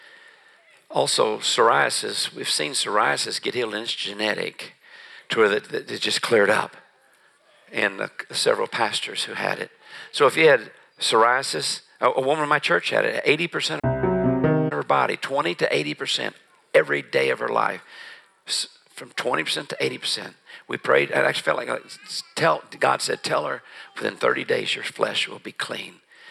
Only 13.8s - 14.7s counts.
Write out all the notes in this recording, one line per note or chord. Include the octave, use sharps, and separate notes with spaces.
C2
F#3
C3
D#3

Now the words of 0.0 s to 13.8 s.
also psoriasis, we've seen psoriasis get healed and it's genetic to where it just cleared up. And uh, several pastors who had it. So if you had psoriasis, a, a woman in my church had it 80% of